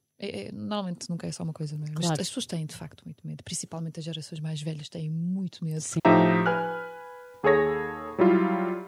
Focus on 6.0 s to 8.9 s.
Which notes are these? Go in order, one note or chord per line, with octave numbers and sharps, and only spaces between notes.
A2 F3 D#4 G4 E5 A#5
B4 G#5 F6 F#6
D#2 G#4 A4 C#5 A#6
F#3 G3 E4 F4